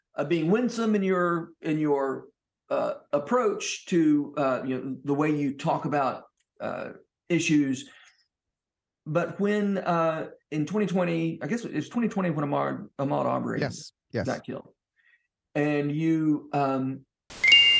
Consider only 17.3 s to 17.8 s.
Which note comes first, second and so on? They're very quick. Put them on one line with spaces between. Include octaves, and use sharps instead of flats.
C7 C#7 F7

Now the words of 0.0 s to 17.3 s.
uh, being winsome in your in your uh, approach to uh, you know the way you talk about uh, issues. But when uh, in 2020, I guess it's 2020 when Ahmaud Ahmaud Arbery yes, yes. got killed, and you um,